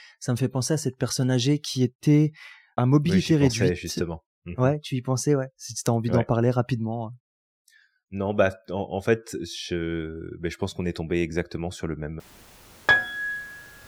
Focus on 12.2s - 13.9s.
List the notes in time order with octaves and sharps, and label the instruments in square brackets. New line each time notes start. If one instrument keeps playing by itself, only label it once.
[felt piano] G#6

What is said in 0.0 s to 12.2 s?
ça me fait penser à cette personne âgée qui était à mobilité oui, réduite. justement. Mhm. Ouais, tu y pensais, ouais. Si tu as envie d'en parler rapidement. Hein. Non, bah en, fait, je, ben, je pense qu'on est tombé exactement sur le même